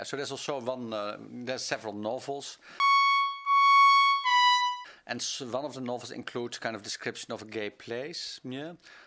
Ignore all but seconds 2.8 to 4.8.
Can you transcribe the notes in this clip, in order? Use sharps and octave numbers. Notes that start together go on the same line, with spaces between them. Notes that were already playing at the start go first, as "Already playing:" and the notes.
Already playing: C#6
C#6
B5